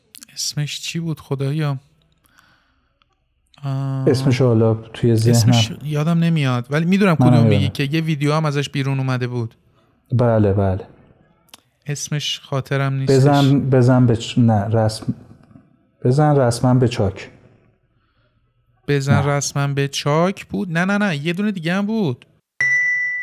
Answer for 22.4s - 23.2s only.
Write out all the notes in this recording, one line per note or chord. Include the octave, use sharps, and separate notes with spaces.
B6